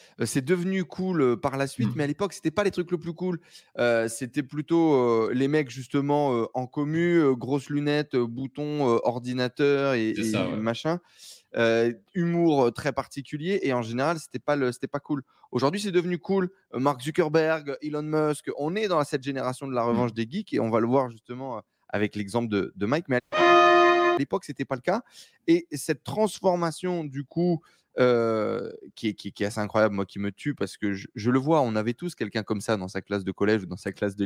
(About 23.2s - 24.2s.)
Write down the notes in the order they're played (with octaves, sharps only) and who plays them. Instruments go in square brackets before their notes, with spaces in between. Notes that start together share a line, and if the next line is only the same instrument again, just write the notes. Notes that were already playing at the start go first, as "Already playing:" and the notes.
[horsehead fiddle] F4 D#5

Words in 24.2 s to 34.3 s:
l'époque, ce n'était pas le cas. Et cette transformation, du coup, euh, qui, est, assez incroyable, moi qui me tue, parce que je, le vois, on avait tous quelqu'un comme ça dans sa classe de collège ou dans sa classe de